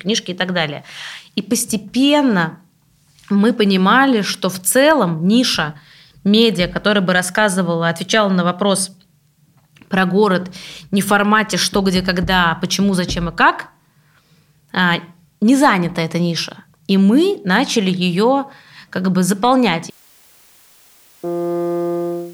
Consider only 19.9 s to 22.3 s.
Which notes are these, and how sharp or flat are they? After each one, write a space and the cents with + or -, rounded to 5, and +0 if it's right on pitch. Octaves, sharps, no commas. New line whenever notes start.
F3 -20